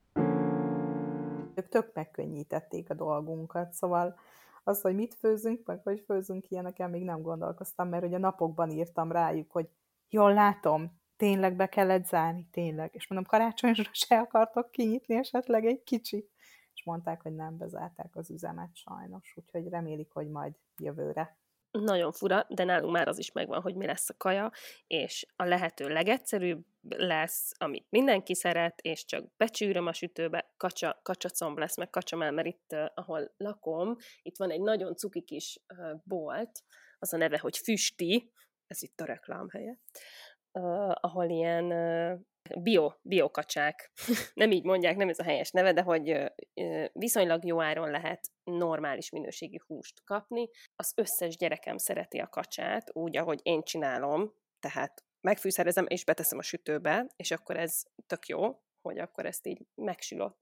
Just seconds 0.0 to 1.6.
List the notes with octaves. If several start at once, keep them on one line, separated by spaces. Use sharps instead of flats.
D3 F3 A#3 C#4